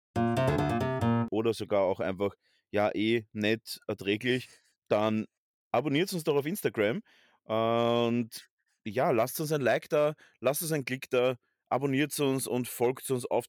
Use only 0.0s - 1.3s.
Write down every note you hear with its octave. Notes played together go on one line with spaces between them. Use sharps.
A#2
C3
D2 D3
D2 D3
A#2
C3
A#2